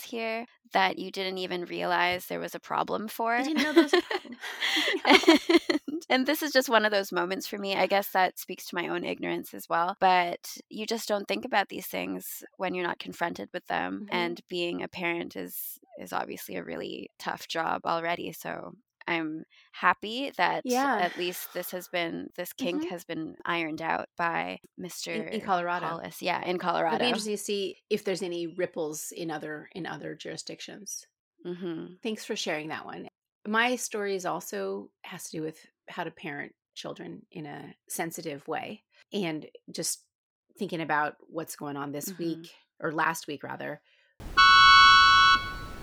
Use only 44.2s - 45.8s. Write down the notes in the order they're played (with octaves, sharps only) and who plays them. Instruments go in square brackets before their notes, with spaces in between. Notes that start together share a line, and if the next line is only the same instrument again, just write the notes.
[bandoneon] C#6 E6 F#6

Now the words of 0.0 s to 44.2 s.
here that you didn't even realize there was a problem for. I didn't know there was and, and this is just one of those moments for me. I guess that speaks to my own ignorance as well. But you just don't think about these things when you're not confronted with them. Mm-hmm. And being a parent is is obviously a really tough job already. So I'm happy that yeah. at least this has been this kink mm-hmm. has been ironed out by Mr. In, in Colorado. Polis. Yeah, in Colorado. It'll be interesting to see if there's any ripples in other in other jurisdictions. Mm-hmm. Thanks for sharing that one. My story is also has to do with how to parent children in a sensitive way, and just thinking about what's going on this mm-hmm. week or last week rather